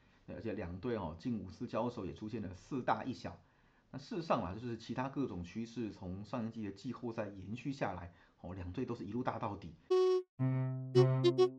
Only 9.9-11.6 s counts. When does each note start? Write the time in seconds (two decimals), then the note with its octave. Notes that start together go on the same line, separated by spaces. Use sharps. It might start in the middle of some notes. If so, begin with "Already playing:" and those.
Already playing: F#4
10.39 C3
10.95 C3 F#4
11.24 F4
11.37 F#4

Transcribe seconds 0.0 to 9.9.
而且两队哦近五次交手也出现了四大一小。那事实上啊，就是其他各种趋势从上一季的季后赛延续下来，哦，两队都是一路大到底。